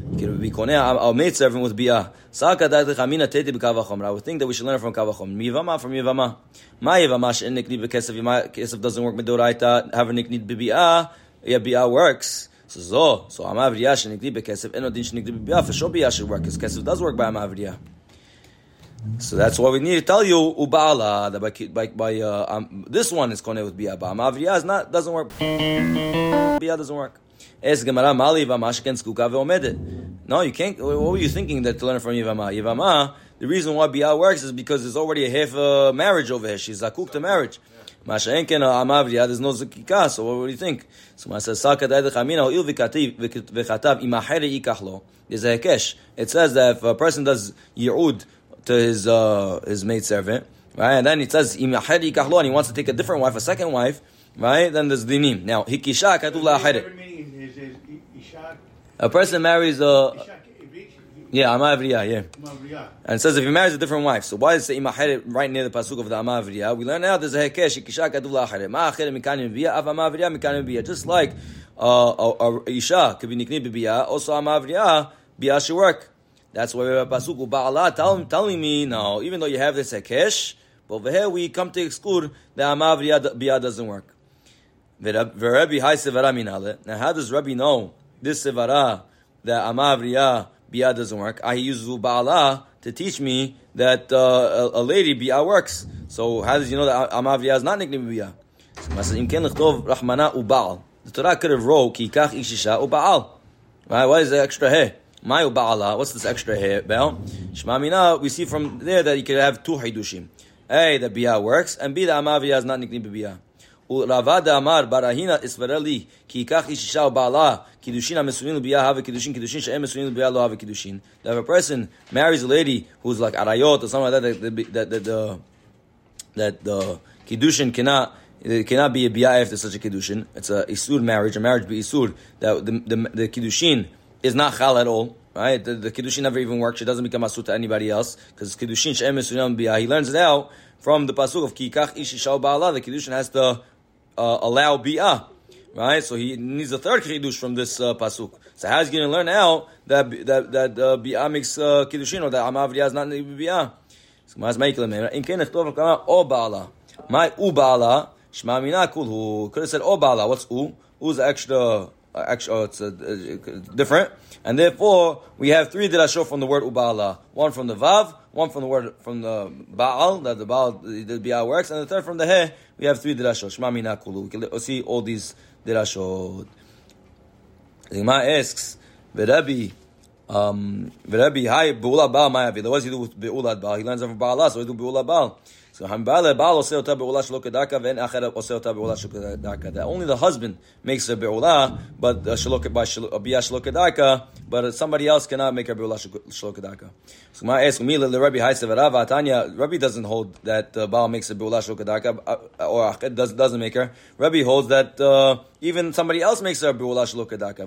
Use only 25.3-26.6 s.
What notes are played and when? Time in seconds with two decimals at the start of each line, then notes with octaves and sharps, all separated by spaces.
25.41 D#3
25.59 D#3
25.77 E2
25.96 D#3
26.14 E3
26.32 D4